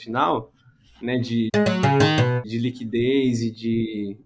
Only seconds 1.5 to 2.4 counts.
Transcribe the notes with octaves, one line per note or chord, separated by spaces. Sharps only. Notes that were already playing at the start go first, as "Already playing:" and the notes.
G#3
F#3
C#3
D#3
B2